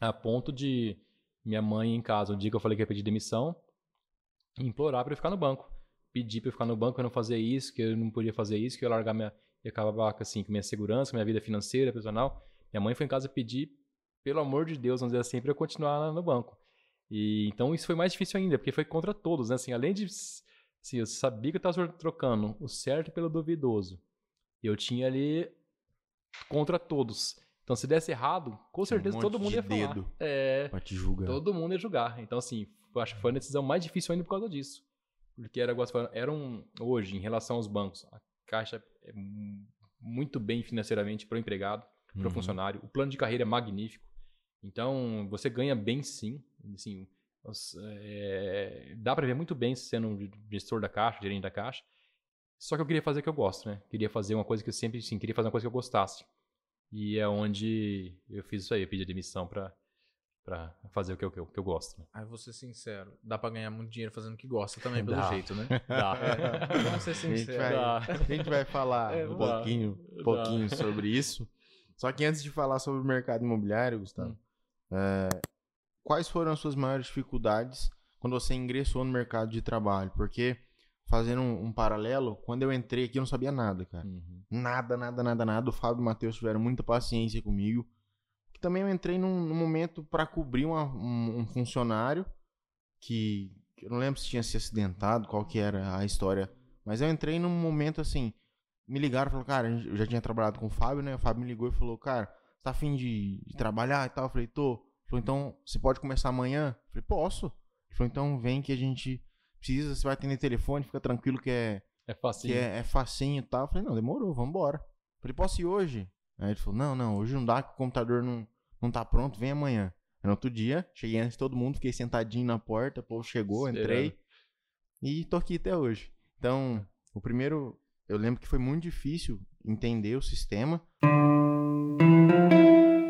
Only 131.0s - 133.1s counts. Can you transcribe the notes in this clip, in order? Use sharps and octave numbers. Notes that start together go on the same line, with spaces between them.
D3
E3
F3
E4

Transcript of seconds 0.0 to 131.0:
A ponto de minha mãe em casa, o dia que eu falei que ia pedir demissão, implorar para eu ficar no banco. Pedir para eu ficar no banco, eu não fazer isso, que eu não podia fazer isso, que eu ia largar minha. ia acabar assim, com minha segurança, com minha vida financeira, profissional. Minha mãe foi em casa pedir, pelo amor de Deus, vamos dizer assim, para eu continuar lá no banco. E então isso foi mais difícil ainda, porque foi contra todos, né? Assim, além de assim, eu sabia que eu estava trocando o certo pelo duvidoso. Eu tinha ali contra todos. Então se desse errado, com certeza monte todo mundo de ia falar. dedo. É, Pra te julgar. todo mundo ia julgar. Então assim, eu acho que foi a decisão mais difícil ainda por causa disso. Porque era, era um hoje em relação aos bancos, a Caixa é mu- muito bem financeiramente para o empregado, para o Uhum. funcionário. O plano de carreira é magnífico. Então, você ganha bem sim. Assim, é, dá para ver muito bem sendo um gestor da Caixa, gerente da Caixa. Só que eu queria fazer o que eu gosto, né? Queria fazer uma coisa que eu sempre, sim, queria fazer uma coisa que eu gostasse. E é onde eu fiz isso aí, eu pedi a demissão para para fazer o que eu, que eu, que eu gosto. Né? Aí vou ser sincero, dá pra ganhar muito dinheiro fazendo o que gosta também, pelo Dá. jeito, né? Dá. É, vamos ser A gente sinceros. vai, a gente vai falar É, um dá. pouquinho, Dá. pouquinho sobre isso. Só que antes de falar sobre o mercado imobiliário, Gustavo, Hum. É, quais foram as suas maiores dificuldades quando você ingressou no mercado de trabalho? Porque, fazendo um, um paralelo, quando eu entrei aqui eu não sabia nada, cara. Uhum. Nada, nada, nada, nada. O Fábio e o Matheus tiveram muita paciência comigo. Que também eu entrei num, num momento para cobrir uma- um, um funcionário que, eu não lembro se tinha se acidentado, qual que era a história. Mas eu entrei num momento assim. Me ligaram e falaram, cara, eu já tinha trabalhado com o Fábio, né? O Fábio me ligou e falou, cara, tá afim de, de trabalhar e tal? Eu falei, tô. Ele falou, então, você pode começar amanhã? Eu falei, posso. Ele falou, então vem que a gente precisa, você vai atender telefone, fica tranquilo que é, É fácil. que é, é facinho e tal. Eu falei, não, demorou, vambora. Falei, posso ir hoje? Aí ele falou, não, não, hoje não dá, que o computador não, não tá pronto, vem amanhã. Aí no outro dia, cheguei antes de todo mundo, fiquei sentadinho na porta, o povo chegou, Esperando. entrei e tô aqui até hoje. Então, o primeiro, eu lembro que foi muito difícil entender o sistema,